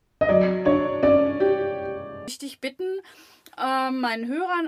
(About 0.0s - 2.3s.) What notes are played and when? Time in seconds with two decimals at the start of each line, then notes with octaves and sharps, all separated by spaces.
0.21 D#5
0.29 F#3 D5
0.65 D4 C#5
1.03 C#4 D5
1.40 G4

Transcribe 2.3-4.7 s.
ich dich bitten, äh, meinen Hörern